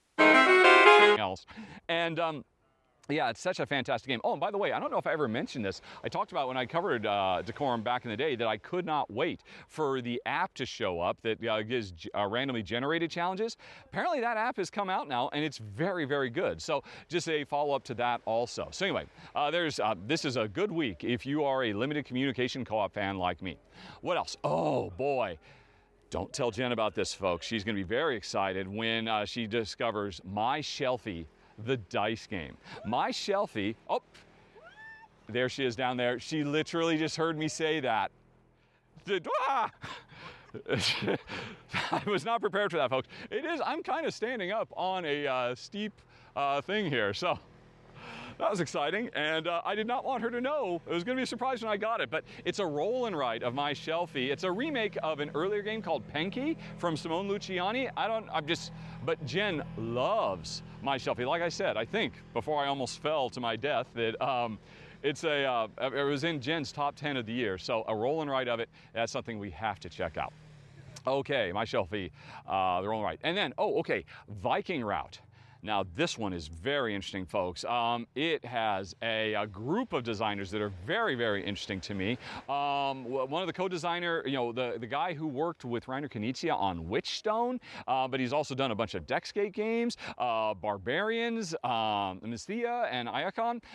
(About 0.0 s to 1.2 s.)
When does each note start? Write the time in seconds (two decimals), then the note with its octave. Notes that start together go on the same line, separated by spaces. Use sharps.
0.19 D#3 F3 G#3 A3 D#4
0.33 C4 E5
0.47 F#4
0.64 E4 F4 G4 C5 D#5 F#5
0.85 F4 G#4
1.00 G#3 G#4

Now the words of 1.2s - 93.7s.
else. And um, yeah, it's such a fantastic game. Oh, and by the way, I don't know if I ever mentioned this. I talked about when I covered uh, Decorum back in the day that I could not wait for the app to show up that uh, gives uh, randomly generated challenges. Apparently, that app has come out now, and it's very, very good. So, just a follow up to that also. So, anyway, uh, there's uh, this is a good week if you are a limited communication co-op fan like me. What else? Oh boy. Don't tell Jen about this, folks. She's going to be very excited when uh, she discovers my Shelfie the dice game. My Shelfie, oh, there she is down there. She literally just heard me say that. Ah! I was not prepared for that, folks. It is, I'm kind of standing up on a uh, steep uh, thing here, so that was exciting, and uh, I did not want her to know. It was going to be a surprise when I got it, but it's a roll and write of my Shelfie. It's a remake of an earlier game called Penki from Simone Luciani. I don't, I'm just, but Jen loves my Shelfie. Like I said, I think before I almost fell to my death that. Um, it's a, uh, it was in Jen's top 10 of the year, so a roll and write of it, that's something we have to check out. Okay, my Shelfie, uh, the roll and write. And then, oh, okay, Viking Route. Now, this one is very interesting, folks. Um, it has a, a, group of designers that are very, very interesting to me. Um, one of the co-designer, you know, the, the guy who worked with Reiner Knizia on Witchstone, uh, but he's also done a bunch of Dexgate games, uh, Barbarians, um, and Iacon.